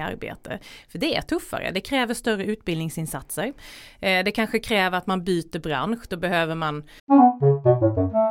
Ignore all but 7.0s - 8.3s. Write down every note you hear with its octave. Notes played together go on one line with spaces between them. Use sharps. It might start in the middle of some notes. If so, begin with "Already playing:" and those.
C#4
B3
C#3
B2
A2
F#2
A3